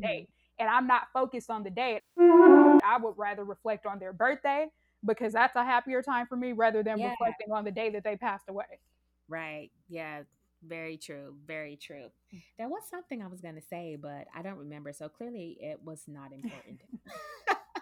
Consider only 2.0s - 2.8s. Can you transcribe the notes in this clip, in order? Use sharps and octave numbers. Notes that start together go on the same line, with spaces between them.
F4
E4
F4
F#4
C#4
D4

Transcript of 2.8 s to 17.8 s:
I would rather reflect on their birthday because that's a happier time for me rather than yeah. reflecting on the day that they passed away. Right. Yeah. Very true. Very true. There was something I was going to say, but I don't remember. So clearly it was not important.